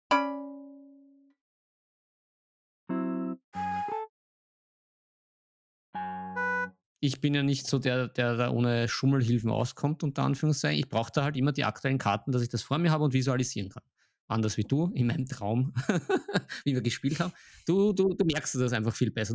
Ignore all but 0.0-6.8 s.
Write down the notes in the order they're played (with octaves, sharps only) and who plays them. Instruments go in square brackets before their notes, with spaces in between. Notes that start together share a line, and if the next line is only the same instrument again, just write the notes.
[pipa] C#4 D5 B5
[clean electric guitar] F#3 C4 E4
[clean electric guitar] F#2 [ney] G#5
[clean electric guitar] G#4 A4
[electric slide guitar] F#2 G#5
[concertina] B4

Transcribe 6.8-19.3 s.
ich bin ja nicht so der, der da ohne Schummelhilfen auskommt, unter Anführungszeichen. Ich brauche da halt immer die aktuellen Karten, dass ich das vor mir habe und visualisieren kann. Anders wie du, in meinem Traum, wie wir gespielt haben. Du, du, du merkst das einfach viel besser.